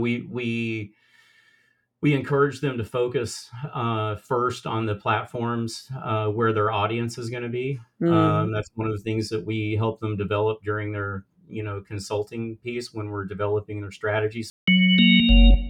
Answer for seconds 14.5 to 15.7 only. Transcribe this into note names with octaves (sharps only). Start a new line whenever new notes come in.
F#3
A#3
F#1